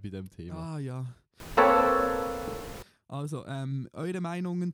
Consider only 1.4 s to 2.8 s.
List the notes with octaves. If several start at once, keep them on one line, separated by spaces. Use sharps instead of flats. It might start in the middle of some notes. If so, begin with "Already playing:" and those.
A#3 C4 A4 B4 C#5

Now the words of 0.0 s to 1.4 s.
bei diesem Thema. Ah ja.